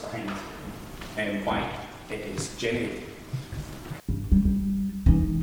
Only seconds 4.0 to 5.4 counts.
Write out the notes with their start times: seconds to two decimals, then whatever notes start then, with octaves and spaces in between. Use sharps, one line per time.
4.09 G2
4.32 G3
4.45 G3
5.06 E3 D#4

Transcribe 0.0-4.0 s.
behind um, why it is generated.